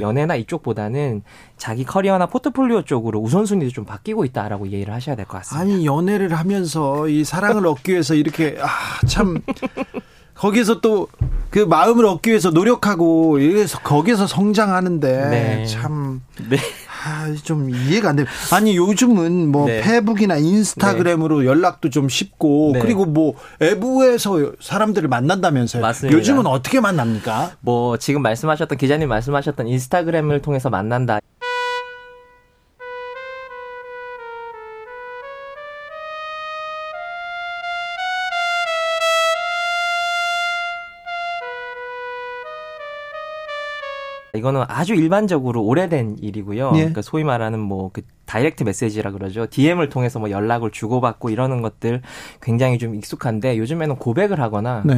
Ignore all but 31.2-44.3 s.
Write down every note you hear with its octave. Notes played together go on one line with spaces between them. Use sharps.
B4
B4
C5
B4
B4
A#4
A4
B4
C#5
D5
D#5
F5
F5
F#5
F5
E5
E5
F5
F5
B4
B4
D#5
D5
D#5
D5
C#5